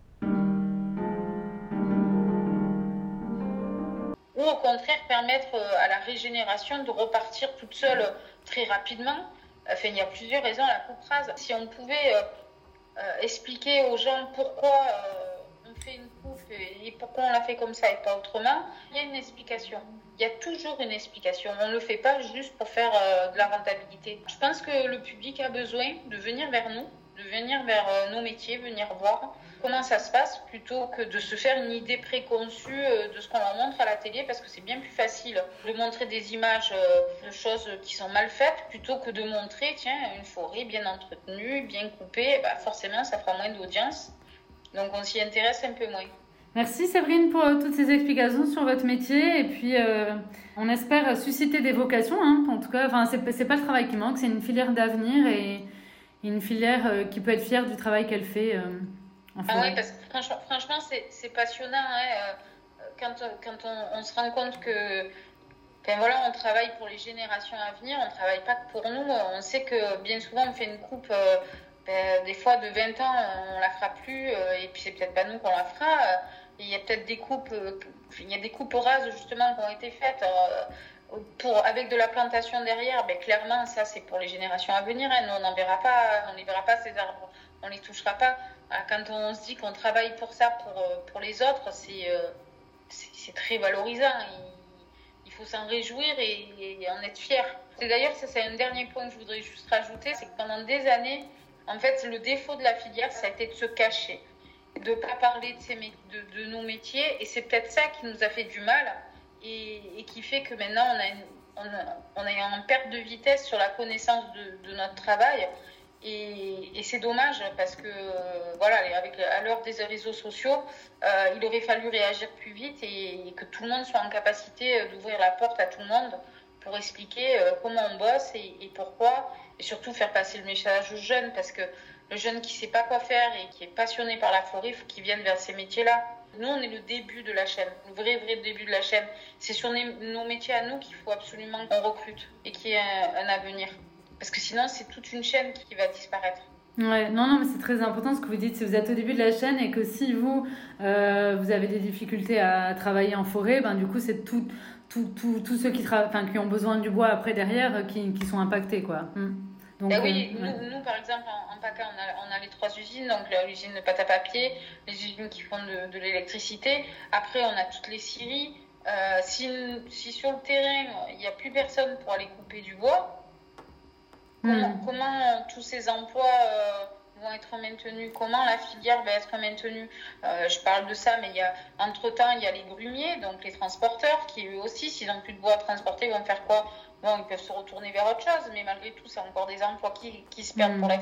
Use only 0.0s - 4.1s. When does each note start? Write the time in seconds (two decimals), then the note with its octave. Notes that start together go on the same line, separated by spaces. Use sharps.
0.22 D#3 G3
0.97 F3 G#3
1.71 D#3 G3
1.90 D#3 G3
2.04 A#3
2.09 F3 G#3
2.27 F3 G#3
2.46 D#3 G3
3.21 G3 A#3
3.40 G#3 C4
3.59 A#3 D4
3.78 C4 D#4
3.96 A#3 D4